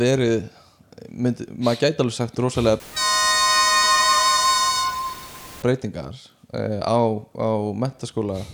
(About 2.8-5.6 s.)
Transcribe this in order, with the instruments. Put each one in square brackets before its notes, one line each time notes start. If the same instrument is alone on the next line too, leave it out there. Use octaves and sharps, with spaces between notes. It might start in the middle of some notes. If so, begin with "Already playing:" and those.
[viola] D#5 [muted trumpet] F#5 [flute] C6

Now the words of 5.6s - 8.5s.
breytingar uh, á, á mentaskóla